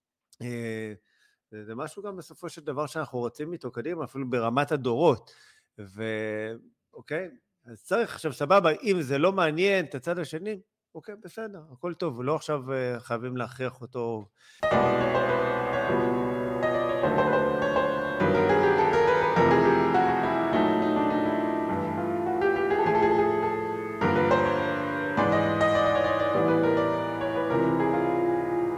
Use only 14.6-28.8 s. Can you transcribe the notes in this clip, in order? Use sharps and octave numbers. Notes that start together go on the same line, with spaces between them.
D#5
C2 B2 G#3 B3 D5
C#5
C5
B4
C#5
C#2 B2 G3 B3
D#5
D5
C#5
D#2 D3 F#3 A3 C5
C5
B4
C5
C#5
C5
G2 D#3 F#3 B3 B4
A#4
G#4
G4
A4
A#4
B4
B4
F2 C3 E3 A3 A#4
G#4
G4
F#4
F#4
E4
A#2 F#3 A3 D#4
D#4
D4
D#4
E4
G2 E3 A3
F4
F#4
G4
G4
G#4
A4
A2 F3 A3 G#4
A4
G#4
A4
G#4
A4
G2 D3 F3 A#3 A#4
B4
C5
C#5
G#2 E3 G#3 D5
D#5
D#5
D5
D5
C#5
D5
D5
A2 E3 G3 B3 D5
B4
A#4
D5
C#5
B4
C#2 C3 E3 A#4
G#4
F4